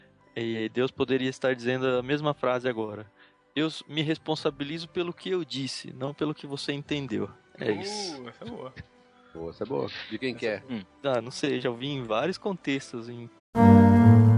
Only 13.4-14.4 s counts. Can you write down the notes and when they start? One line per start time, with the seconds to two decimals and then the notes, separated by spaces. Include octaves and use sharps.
13.56 G2 A#3
14.01 A2